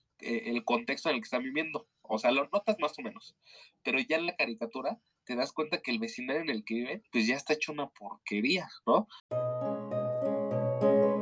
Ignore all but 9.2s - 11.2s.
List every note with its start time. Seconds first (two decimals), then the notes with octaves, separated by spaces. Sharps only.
9.31 B2 D#5
9.61 G#3 C#4
9.91 B2 D#5
10.22 G#3 C#4
10.51 B2 C#5
10.81 G#3 C#4
11.02 B4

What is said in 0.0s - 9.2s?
el contexto en el que están viviendo. O sea, lo notas más o menos. Pero ya en la caricatura te das cuenta que el vecindario en el que viven, pues ya está hecho una porquería, ¿no?